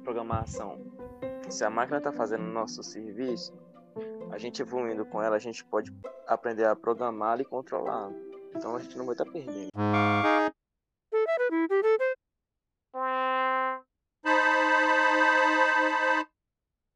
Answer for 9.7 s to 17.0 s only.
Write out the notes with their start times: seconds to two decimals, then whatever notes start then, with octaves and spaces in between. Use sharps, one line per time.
9.76 G#2
9.93 F5 C#6 D6
10.23 D#4 G#4
11.12 A4
11.27 E5
11.39 B4
11.51 E4
11.70 G4
11.83 A4
11.99 C5
12.95 C4
14.25 D#4 C5 A5 B5